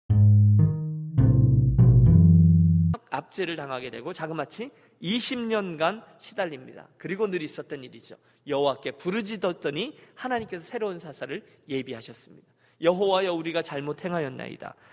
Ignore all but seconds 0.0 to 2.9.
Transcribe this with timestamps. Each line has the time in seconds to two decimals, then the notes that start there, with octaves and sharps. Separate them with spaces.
0.10 G#2
0.59 D#3
1.18 A#1 A2 C3
1.78 A1 B2 F3
2.06 F#2 E3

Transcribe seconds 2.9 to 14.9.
압제를 당하게 되고 자그마치 20년간 시달립니다. 그리고 늘 있었던 일이죠. 여호와께 부르짖었더니 하나님께서 새로운 사사를 예비하셨습니다. 여호와여 우리가 잘못 행하였나이다.